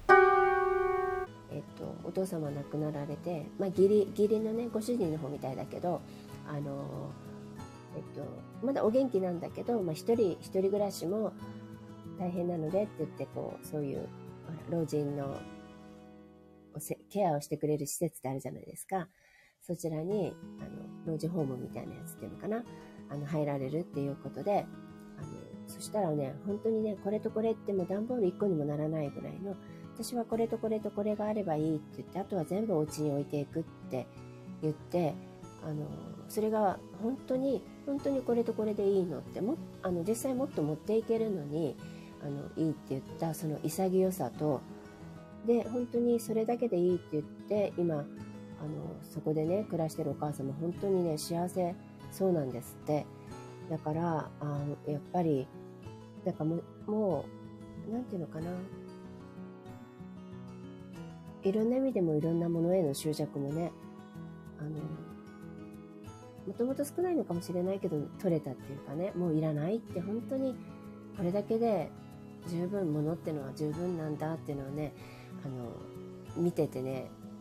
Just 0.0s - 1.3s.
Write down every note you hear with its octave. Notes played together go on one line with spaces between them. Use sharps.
F#4 G4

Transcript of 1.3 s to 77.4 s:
えっと、お父様亡くなられて、まあ、義理、義理のね、ご主人の方みたいだけど、あの、えっと、まだお元気なんだけど、まあ、一人、一人暮らしも大変なのでって言って、こう、そういう、老人のおせケアをしてくれる施設ってあるじゃないですか。そちらに、あの、老人ホームみたいなやつっていうのかな。あの、入られるっていうことで、あの、そしたらね、本当にね、これとこれってもう段ボール1個にもならないぐらいの、私はこれとこれとこれがあればいいって言って、あとは全部お家に置いていくって言って、あの、それが本当に、本当にこれとこれでいいのって、も、あの、実際もっと持っていけるのに、あの、いいって言ったその潔さと、で、本当にそれだけでいいって言って、今、あの、そこでね、暮らしてるお母様、本当にね、幸せそうなんですって。だから、あの、やっぱり、なんかも、もう、なんていうのかな。いろんな意味でもいろんなものへの執着もね、あの、もともと少ないのかもしれないけど、取れたっていうかね、もういらないって本当に、これだけで十分ものってのは十分なんだっていうのはね、あの、見ててね、